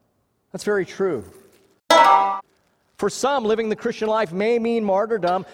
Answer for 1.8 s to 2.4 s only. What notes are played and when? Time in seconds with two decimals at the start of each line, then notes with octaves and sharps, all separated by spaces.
1.90 E4
1.97 F#3
2.04 G3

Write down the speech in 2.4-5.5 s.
For some, living the Christian life may mean martyrdom.